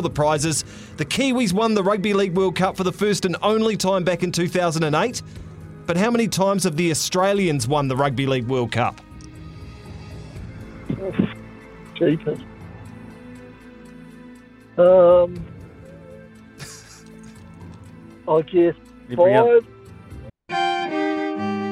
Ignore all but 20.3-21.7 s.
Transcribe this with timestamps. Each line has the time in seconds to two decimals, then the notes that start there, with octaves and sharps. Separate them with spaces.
20.51 F4 G5
20.89 D#4 G4
21.36 G#2 G4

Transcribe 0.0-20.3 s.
the prizes. The Kiwis won the Rugby League World Cup for the first and only time back in 2008. but how many times have the Australians won the Rugby League World Cup? Jeepers. Um, I guess five.